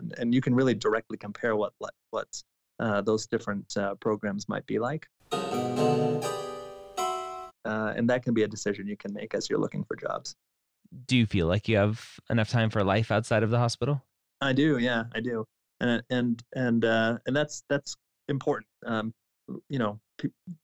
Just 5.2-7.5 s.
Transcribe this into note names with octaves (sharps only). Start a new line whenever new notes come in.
C2 C#3 F3 A#4 D#6
G#2 B2 D6
B2 D3 D#3 F3 G#3 C4
G4 G#4 B4 D5 G5 G#5
F#4 E5 B5 C6 D6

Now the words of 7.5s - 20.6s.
Uh, and that can be a decision you can make as you're looking for jobs. Do you feel like you have enough time for life outside of the hospital? I do. Yeah, I do. And, and, and, uh, and that's, that's important. Um, you know, pe-